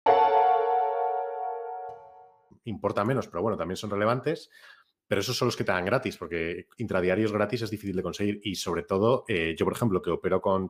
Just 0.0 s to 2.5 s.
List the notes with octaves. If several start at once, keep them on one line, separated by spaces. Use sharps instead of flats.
A4 A#4 C#5 F5 F#5 A5